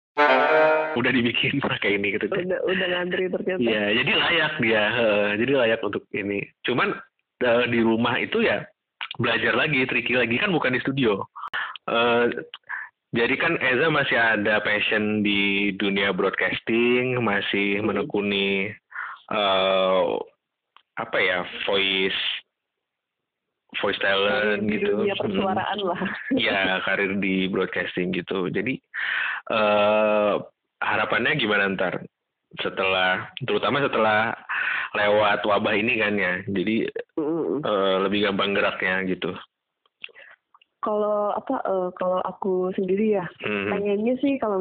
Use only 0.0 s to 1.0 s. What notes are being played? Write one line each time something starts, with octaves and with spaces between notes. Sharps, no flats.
D3
C3
D3
D#3